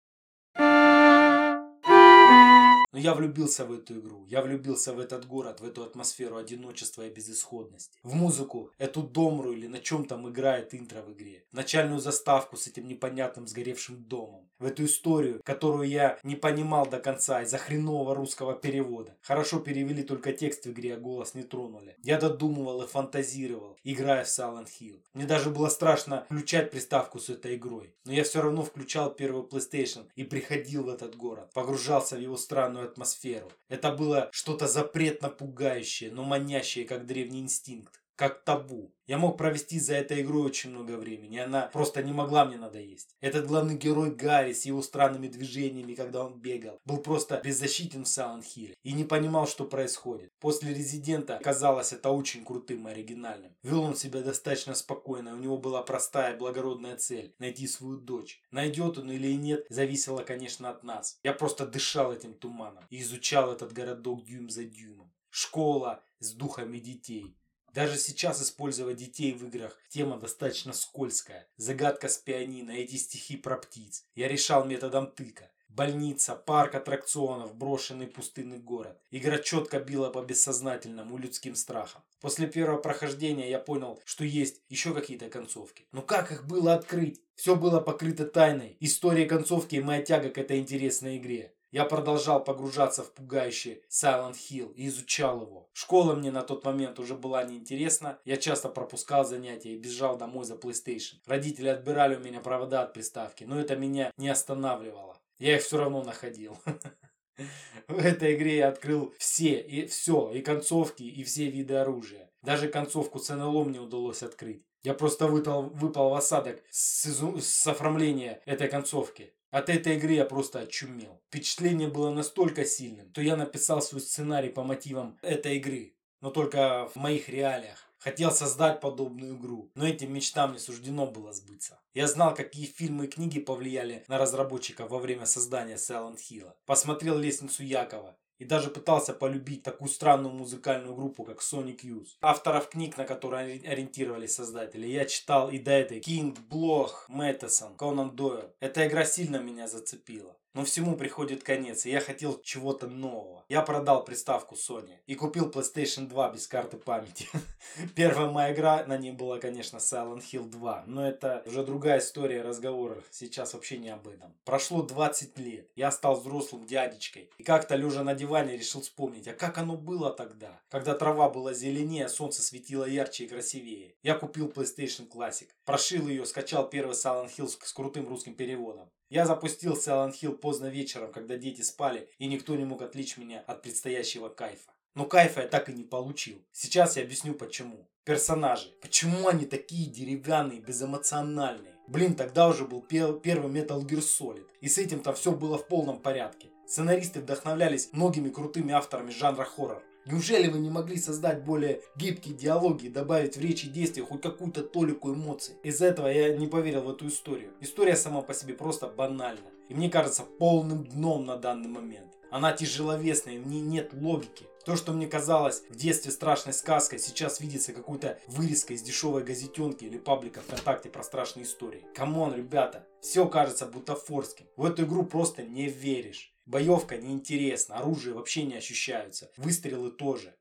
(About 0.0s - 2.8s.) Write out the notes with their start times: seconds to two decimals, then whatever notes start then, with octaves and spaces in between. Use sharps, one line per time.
0.60 D4 F5
1.88 F4 G4 B5
2.28 B3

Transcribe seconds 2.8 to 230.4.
Но я влюбился в эту игру. Я влюбился в этот город, в эту атмосферу одиночества и безысходности. В музыку, эту домру или на чем там играет интро в игре. Начальную заставку с этим непонятным сгоревшим домом. В эту историю, которую я не понимал до конца из-за хренового русского перевода. Хорошо перевели только текст в игре, а голос не тронули. Я додумывал и фантазировал, играя в Silent Hill. Мне даже было страшно включать приставку с этой игрой. Но я все равно включал первый PlayStation и приходил в этот город. Погружался в его странную атмосферу. Это было что-то запретно пугающее, но манящее, как древний инстинкт, как табу. Я мог провести за этой игрой очень много времени, она просто не могла мне надоесть. Этот главный герой Гарри с его странными движениями, когда он бегал, был просто беззащитен в Hill и не понимал, что происходит. После Резидента казалось это очень крутым и оригинальным. Вел он себя достаточно спокойно, у него была простая благородная цель– найти свою дочь. Найдет он или нет, зависело, конечно, от нас. Я просто дышал этим туманом и изучал этот городок дюйм за дюймом. Школа с духами детей. Даже сейчас использовать детей в играх тема достаточно скользкая. Загадка с пианино, эти стихи про птиц. Я решал методом тыка. Больница, парк аттракционов, брошенный пустынный город. Игра четко била по бессознательному людским страхам. После первого прохождения я понял, что есть еще какие-то концовки. Но как их было открыть? Все было покрыто тайной. История концовки и моя тяга к этой интересной игре. Я продолжал погружаться в пугающий Silent Hill и изучал его. Школа мне на тот момент уже была неинтересна. Я часто пропускал занятия и бежал домой за PlayStation. Родители отбирали у меня провода от приставки, но это меня не останавливало. Я их все равно находил. В этой игре я открыл все, и все, и концовки, и все виды оружия. Даже концовку с НЛО мне удалось открыть. Я просто выпал, выпал в осадок с, с оформления этой концовки. От этой игры я просто очумел. Впечатление было настолько сильным, что я написал свой сценарий по мотивам этой игры. Но только в моих реалиях. Хотел создать подобную игру, но этим мечтам не суждено было сбыться. Я знал, какие фильмы и книги повлияли на разработчиков во время создания Silent Hill. Посмотрел «Лестницу Якова», и даже пытался полюбить такую странную музыкальную группу, как Sonic Youth. Авторов книг, на которые ориентировались создатели, я читал и до этой. Кинг, Блох, Мэттесон, Конан Дойл. Эта игра сильно меня зацепила. Но всему приходит конец, и я хотел чего-то нового. Я продал приставку Sony и купил PlayStation 2 без карты памяти. Первая моя игра на ней была, конечно, Silent Hill 2, но это уже другая история, разговор сейчас вообще не об этом. Прошло 20 лет, я стал взрослым дядечкой, и как-то лежа на диване решил вспомнить, а как оно было тогда, когда трава была зеленее, солнце светило ярче и красивее. Я купил PlayStation Classic, прошил ее, скачал первый Silent Hill с крутым русским переводом. Я запустил Silent Hill поздно вечером, когда дети спали, и никто не мог отвлечь меня от предстоящего кайфа. Но кайфа я так и не получил. Сейчас я объясню почему. Персонажи. Почему они такие деревянные, безэмоциональные? Блин, тогда уже был первый Metal Gear Solid. И с этим там все было в полном порядке. Сценаристы вдохновлялись многими крутыми авторами жанра хоррор. Неужели вы не могли создать более гибкие диалоги и добавить в речи и действия хоть какую-то толику эмоций? Из-за этого я не поверил в эту историю. История сама по себе просто банальна. И мне кажется полным дном на данный момент. Она тяжеловесная, в ней нет логики. То, что мне казалось в детстве страшной сказкой, сейчас видится какой-то вырезкой из дешевой газетенки или паблика ВКонтакте про страшные истории. Come on, ребята, все кажется бутафорским. В эту игру просто не веришь. Боевка неинтересна, оружие вообще не ощущаются, выстрелы тоже.